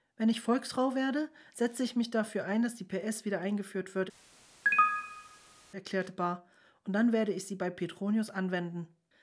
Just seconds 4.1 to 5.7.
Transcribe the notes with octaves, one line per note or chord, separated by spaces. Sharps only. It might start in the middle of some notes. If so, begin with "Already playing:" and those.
G#6
D#7
D#6